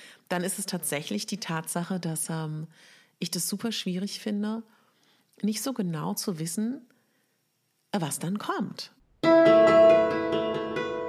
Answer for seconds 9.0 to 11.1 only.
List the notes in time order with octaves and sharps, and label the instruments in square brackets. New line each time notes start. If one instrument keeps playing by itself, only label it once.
[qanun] E4 [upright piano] E5
[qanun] A3 [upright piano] E5
[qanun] A3 [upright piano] E5
[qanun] B4
E4
A3
A3
B4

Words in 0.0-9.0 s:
Dann ist es tatsächlich die Tatsache, dass ähm, ich das super schwierig finde, nicht so genau zu wissen, was dann kommt.